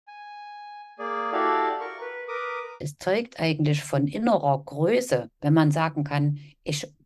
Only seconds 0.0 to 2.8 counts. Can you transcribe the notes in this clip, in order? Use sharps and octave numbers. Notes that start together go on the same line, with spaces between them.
G#5
A#3 G#4 D5
E4 F#4 G4 A4 D5 F5
A#4 C#6
B4
A#4 B4 D6 D#6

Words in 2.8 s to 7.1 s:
Es zeugt eigentlich von innerer Größe, wenn man sagen kann, ich